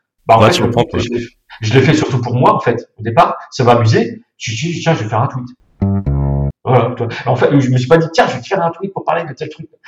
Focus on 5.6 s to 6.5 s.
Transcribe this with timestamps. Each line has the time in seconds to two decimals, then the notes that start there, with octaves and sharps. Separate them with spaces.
5.82 G2
6.06 C#2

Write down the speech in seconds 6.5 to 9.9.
Voilà. En fait, je me suis pas dit, tiens, je vais te faire un tweet pour parler de tel truc.